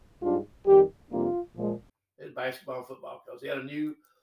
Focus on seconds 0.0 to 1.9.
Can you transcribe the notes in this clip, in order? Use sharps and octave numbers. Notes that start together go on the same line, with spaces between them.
G#2 G3 D4 F4
F2 D#3 G3 G4
F2 C3 G3 A#3 D4 F4
A#2 F3 G#3